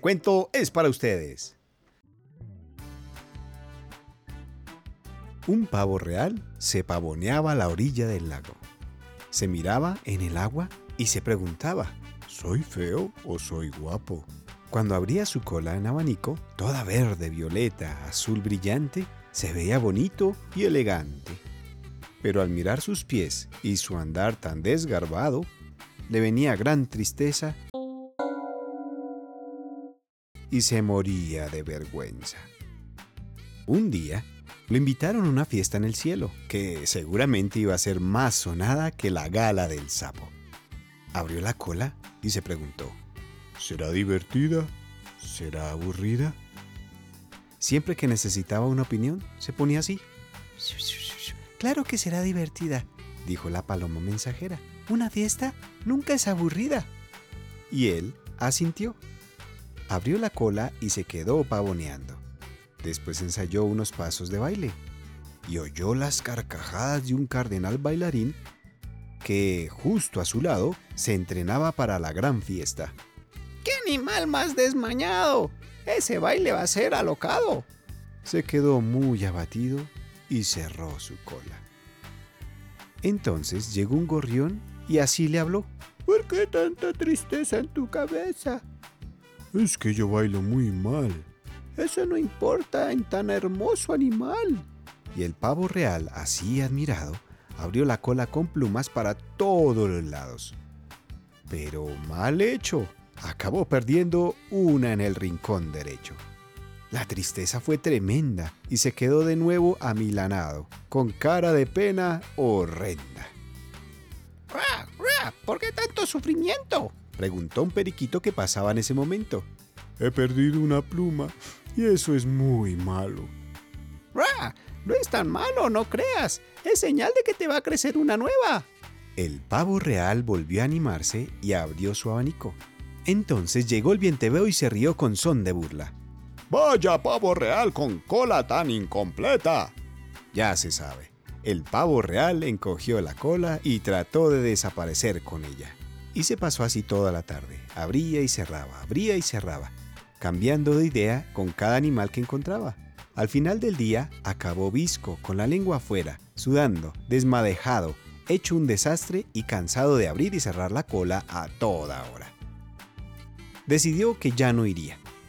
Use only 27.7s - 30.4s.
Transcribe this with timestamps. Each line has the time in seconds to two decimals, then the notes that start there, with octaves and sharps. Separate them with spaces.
27.74 C4
28.19 C#4 D4 B4 F5 F#5